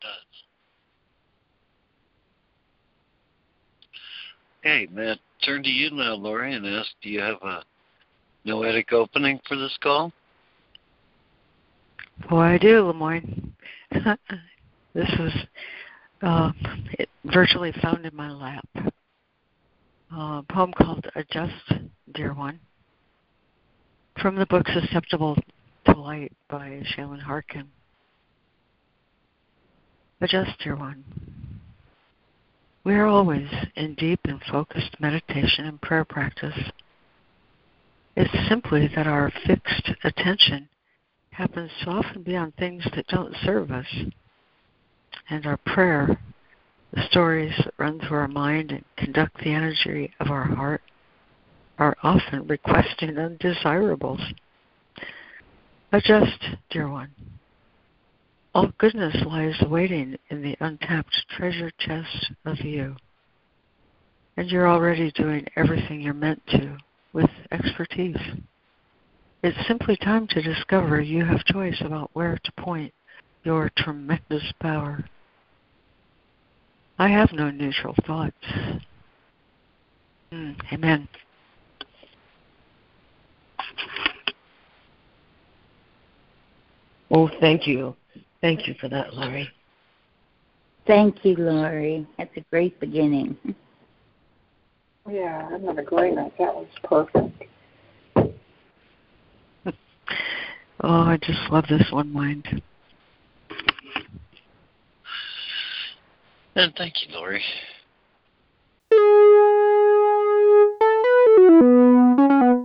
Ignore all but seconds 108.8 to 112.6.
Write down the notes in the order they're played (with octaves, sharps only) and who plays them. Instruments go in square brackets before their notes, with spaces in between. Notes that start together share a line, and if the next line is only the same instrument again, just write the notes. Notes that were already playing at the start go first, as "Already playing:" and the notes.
[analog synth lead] A4
G#4
A4
B4
A4
F#4
E4
B3
C#4
C#4
B3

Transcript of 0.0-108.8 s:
does. Okay, Matt, turn to you now, Lori, and ask, do you have a noetic opening for this call? Boy, I do, LeMoyne. this was uh, it virtually found in my lap. Uh, a poem called Adjust, Dear One, from the book Susceptible to Light by Shaylin Harkin. Adjust your one. We are always in deep and focused meditation and prayer practice. It's simply that our fixed attention happens to often be on things that don't serve us. And our prayer, the stories that run through our mind and conduct the energy of our heart, are often requesting undesirables. Adjust, dear one. All goodness lies waiting in the untapped treasure chest of you. And you're already doing everything you're meant to with expertise. It's simply time to discover you have choice about where to point your tremendous power. I have no neutral thoughts. Mm, amen. Oh, thank you. Thank you for that, Laurie. Thank you, Laurie. That's a great beginning. Yeah, I'm in agreement. That was perfect. oh, I just love this one mind. And thank you, Laurie.